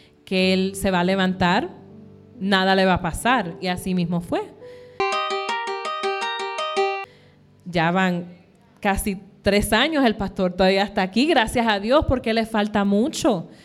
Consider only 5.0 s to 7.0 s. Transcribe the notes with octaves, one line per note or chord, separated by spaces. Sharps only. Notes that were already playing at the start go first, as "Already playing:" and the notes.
Already playing: G4 C6
D#5
G4
A#4
G4
D#5
G4
A#4 A#5
G4
D#5
G4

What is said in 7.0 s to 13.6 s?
Ya van casi tres años, el pastor todavía está aquí, gracias a Dios, porque le falta mucho